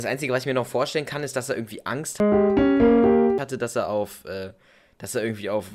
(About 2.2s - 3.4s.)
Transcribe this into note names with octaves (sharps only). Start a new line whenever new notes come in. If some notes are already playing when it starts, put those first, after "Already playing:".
Already playing: G#3
G4
C#4
A#3
G4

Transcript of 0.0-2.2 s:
Einzige, was ich mir noch vorstellen kann, ist, dass er irgendwie Angst